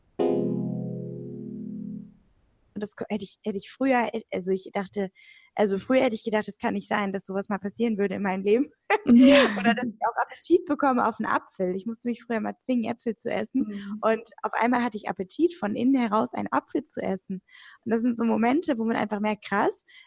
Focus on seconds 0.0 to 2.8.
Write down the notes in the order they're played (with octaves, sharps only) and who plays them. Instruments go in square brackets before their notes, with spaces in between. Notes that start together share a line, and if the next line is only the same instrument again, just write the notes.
[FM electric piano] C3 F3 G#3 B3